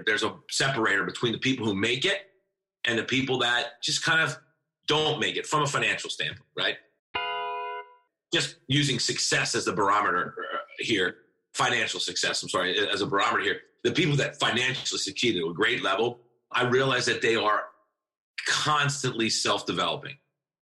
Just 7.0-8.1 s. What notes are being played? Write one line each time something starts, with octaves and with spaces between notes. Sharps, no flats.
G#4 B4 F5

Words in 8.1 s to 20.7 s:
Just using success as the barometer uh, here, financial success, I'm sorry, as a barometer here. The people that financially succeed at a great level, I realize that they are constantly self developing.